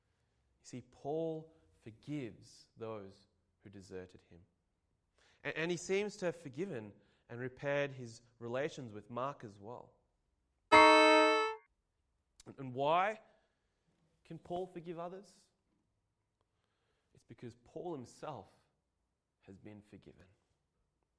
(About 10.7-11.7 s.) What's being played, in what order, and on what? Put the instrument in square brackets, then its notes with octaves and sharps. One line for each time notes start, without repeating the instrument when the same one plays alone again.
[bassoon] D#4 [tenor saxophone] A4 [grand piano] A#5 C#6 C7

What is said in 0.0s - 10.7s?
You see, Paul forgives those who deserted him. And, and he seems to have forgiven and repaired his relations with Mark as well.